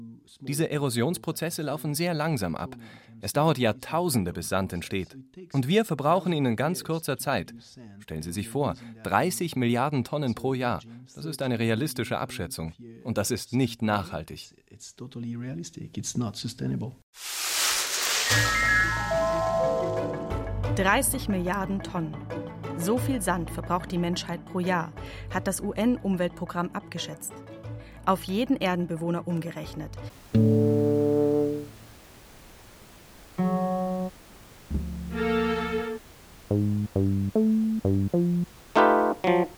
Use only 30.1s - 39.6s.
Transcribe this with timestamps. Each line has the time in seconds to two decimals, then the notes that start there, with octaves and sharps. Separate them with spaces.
30.34 A2 D3
33.38 F#3
34.71 D2 F3
35.12 A#3 A4
36.51 G#2
36.95 G2
37.35 A3
37.85 G2
38.14 F3
38.76 A3 D#4 F4 G4 B4
39.24 F3 F#3